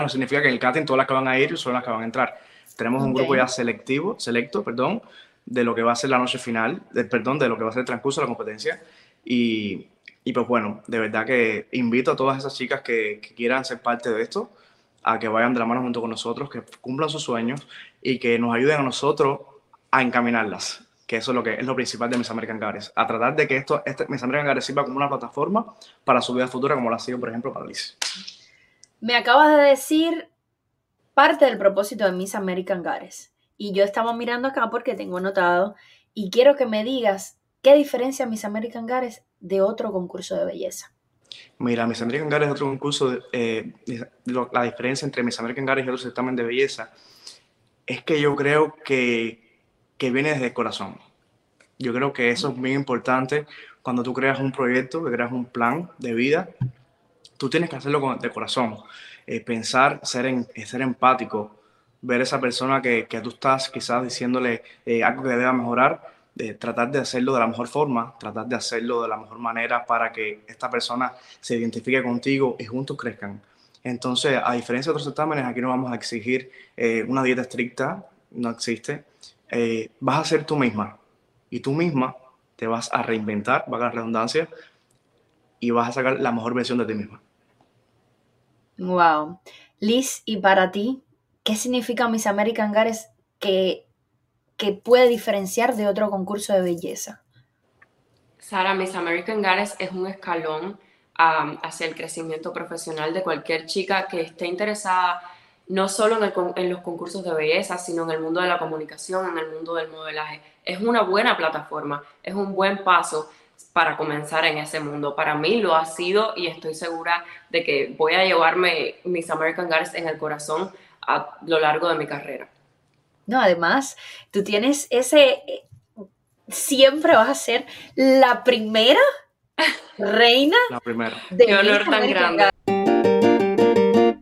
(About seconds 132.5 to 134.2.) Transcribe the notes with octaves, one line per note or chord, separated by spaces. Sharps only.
G3 G4
A#3 D4 F4
G3 A#4
A#3 D4 F4
G3 G4
A#3 D4 F4 A#4
G3 A#4
A#3 D4 F4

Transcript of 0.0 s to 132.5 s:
no significa que en el casting todas las que van a ir son las que van a entrar. Tenemos un grupo ya selectivo, selecto, perdón, de lo que va a ser la noche final, de, perdón, de lo que va a ser el transcurso de la competencia. Y, y pues bueno, de verdad que invito a todas esas chicas que, que quieran ser parte de esto a que vayan de la mano junto con nosotros, que cumplan sus sueños y que nos ayuden a nosotros a encaminarlas que eso es lo que es lo principal de Miss American Gares, a tratar de que esto, este Miss American Gares sirva como una plataforma para su vida futura, como lo ha sido, por ejemplo, para Liz. Me acabas de decir parte del propósito de Miss American Gares, y yo estaba mirando acá porque tengo anotado, y quiero que me digas qué diferencia Miss American Gares de otro concurso de belleza. Mira, Miss American Gares es otro concurso, eh, la diferencia entre Miss American Gares y otro certamen de belleza es que yo creo que que viene desde el corazón. Yo creo que eso es muy importante cuando tú creas un proyecto, que creas un plan de vida, tú tienes que hacerlo con, de corazón, eh, pensar, ser, en, ser empático, ver esa persona que, que tú estás quizás diciéndole eh, algo que deba mejorar, de tratar de hacerlo de la mejor forma, tratar de hacerlo de la mejor manera para que esta persona se identifique contigo y juntos crezcan. Entonces, a diferencia de otros certámenes, aquí no vamos a exigir eh, una dieta estricta, no existe. Eh, vas a ser tú misma y tú misma te vas a reinventar, va a la redundancia, y vas a sacar la mejor versión de ti misma. Wow. Liz, y para ti, ¿qué significa Miss American Gares que, que puede diferenciar de otro concurso de belleza? Sara, Miss American Gares es un escalón hacia el crecimiento profesional de cualquier chica que esté interesada no solo en, los concursos de belleza, sino en el mundo de la comunicación, en el mundo del modelaje. Es una buena plataforma, es un buen paso para comenzar en ese mundo. Para mí lo ha sido y estoy segura de que voy a llevarme mis American Girls en el corazón a lo largo de mi carrera. No, además, tú tienes ese, siempre vas a ser la primera Reina. La primera. De Qué honor tan grande